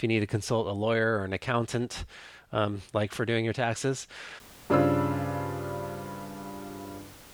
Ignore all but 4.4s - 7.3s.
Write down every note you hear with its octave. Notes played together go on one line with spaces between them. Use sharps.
G2 C#3 D4 F4 C5 E6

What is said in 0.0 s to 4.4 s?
you need to consult a lawyer or an accountant, um, like for doing your taxes,